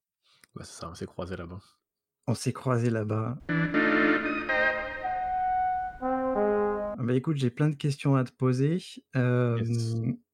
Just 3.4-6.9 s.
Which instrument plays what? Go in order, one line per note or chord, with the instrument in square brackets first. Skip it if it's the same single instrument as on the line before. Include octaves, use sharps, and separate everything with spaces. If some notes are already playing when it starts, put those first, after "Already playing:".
[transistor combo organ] E3 D4
A3 D4 D#4 F4
D#6
C5 D#5 G5 A#5
[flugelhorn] F#5
C4
G#3